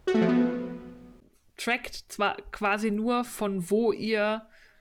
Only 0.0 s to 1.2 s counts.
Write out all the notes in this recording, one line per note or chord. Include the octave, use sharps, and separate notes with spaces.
F#4
A3
F3
B3